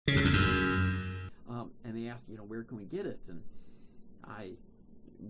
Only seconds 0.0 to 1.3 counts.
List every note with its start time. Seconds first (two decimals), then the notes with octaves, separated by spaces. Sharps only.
0.08 C#3
0.16 F2
0.25 E2
0.33 F#2